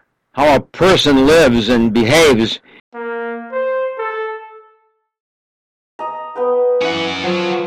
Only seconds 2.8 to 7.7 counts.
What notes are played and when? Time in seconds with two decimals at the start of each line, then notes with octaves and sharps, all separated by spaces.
2.95 A#3
3.52 C5
3.98 A4
5.99 D#5 A#5
6.35 B3 B4 G5
6.81 E3 C#4 F#5
7.23 F3 F#3